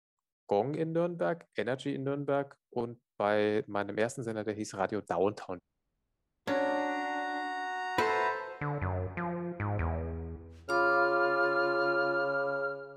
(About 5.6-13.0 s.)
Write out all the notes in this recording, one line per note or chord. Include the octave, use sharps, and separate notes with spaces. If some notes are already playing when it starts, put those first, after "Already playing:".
C#4 D4 F#4 A#5
A4 B4 C5 E5 C6
D3
F#2
F3
G#2
E2
C#3 F4 F5 B5 D6 F6